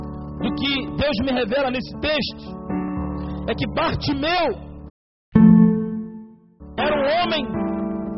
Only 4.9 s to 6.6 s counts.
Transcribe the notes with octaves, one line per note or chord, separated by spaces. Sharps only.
F3 A3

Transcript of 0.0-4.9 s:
do que Deus me revela nesse texto, é que Bartimeu